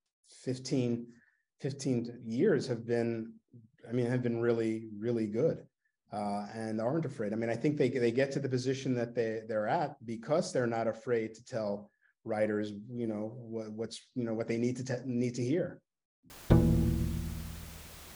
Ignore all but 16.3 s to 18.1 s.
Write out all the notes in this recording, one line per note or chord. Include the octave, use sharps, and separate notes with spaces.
D#1 A1 A#2 E3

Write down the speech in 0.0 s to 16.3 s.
15 15 years have been i mean have been really really good uh, and aren't afraid i mean i think they, they get to the position that they they're at because they're not afraid to tell writers you know what, what's you know what they need to te- need to hear